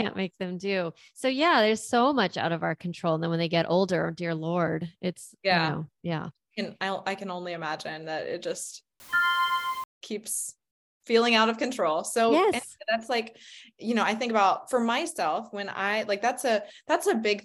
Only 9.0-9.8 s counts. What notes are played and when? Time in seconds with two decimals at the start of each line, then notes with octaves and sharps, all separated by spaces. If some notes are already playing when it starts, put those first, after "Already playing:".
9.13 C6 F6 A6